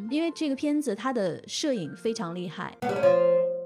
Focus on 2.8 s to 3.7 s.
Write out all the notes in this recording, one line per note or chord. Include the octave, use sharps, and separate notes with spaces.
B3
G3
C#4
F3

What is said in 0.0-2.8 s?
因为这个片子它的摄影非常厉害。